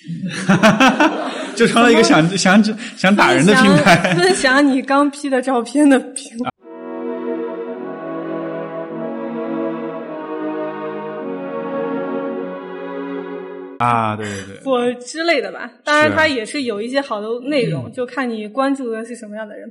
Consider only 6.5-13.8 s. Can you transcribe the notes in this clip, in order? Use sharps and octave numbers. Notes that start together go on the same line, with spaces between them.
F#3 B3 E4 A#4
E3 G#3 C#4 F#4
E3 A#3 C#4 E4
D#3 G#3 D#4 F#4
D#3 F#3 A#3 C#4
F#3 C#4 G#4 B4